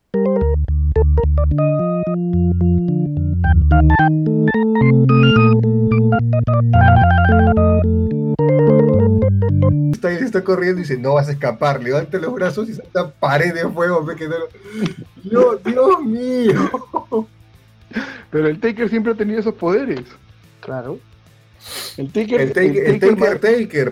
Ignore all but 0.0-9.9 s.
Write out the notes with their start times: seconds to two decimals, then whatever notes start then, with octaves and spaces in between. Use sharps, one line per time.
0.14 G3 A#4
0.26 C5
0.36 A#4
0.41 D2
0.68 D2
0.96 D2 A4
1.18 A#4
1.23 D2
1.38 D5
1.51 D3
1.58 D#5
1.79 F3
2.07 F3
2.33 F2
2.61 F3
2.88 D3
3.17 F2
3.44 D2 G5
3.71 D#3 F5
3.90 A5
3.99 D#3 G5
4.26 A3
4.48 A5
4.54 A3 A#5
4.75 A#5
4.81 C3 C6
5.09 A3 D#6
5.23 F6
5.36 A#2 D#6
5.63 A3
5.91 A#2 D6
6.12 F5
6.19 A#2
6.33 D#5
6.47 A#2 D#5
6.54 D5
6.73 F2 F5
6.81 G5
6.88 F5
6.96 G5
7.02 F2 F5
7.11 G5
7.18 F5
7.25 G5
7.29 A3 F5
7.39 G5
7.47 F5
7.57 F2 D#5
7.84 A3
8.11 D3
8.39 D3 A#4
8.49 C5
8.59 A#4
8.67 A3 C5
8.79 A#4
8.89 C5
8.94 G2
9.00 A#4
9.22 G2 C5
9.42 A#4
9.49 D3
9.62 C5